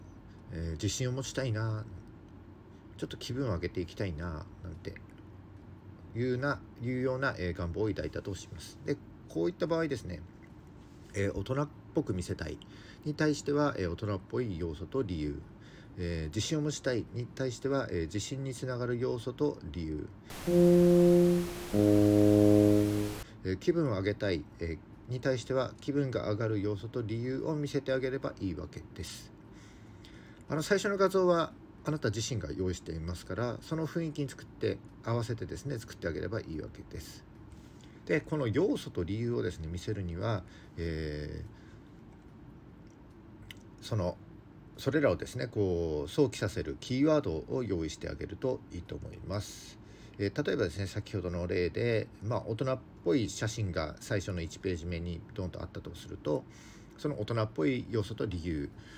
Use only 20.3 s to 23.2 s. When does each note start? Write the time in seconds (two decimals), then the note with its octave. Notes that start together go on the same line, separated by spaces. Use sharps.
20.47 F3
21.74 G#2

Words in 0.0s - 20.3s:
え自信を持ちたいな。ちょっと気分を上げていきたいな。なんていうないうような、え願望を抱いたとします。でこういった場合ですね、えー、大人っぽく見せたいに対しては、えー、大人っぽい要素と理由、えー、自信を持ちたいに対しては、えー、自信につながる要素と理由、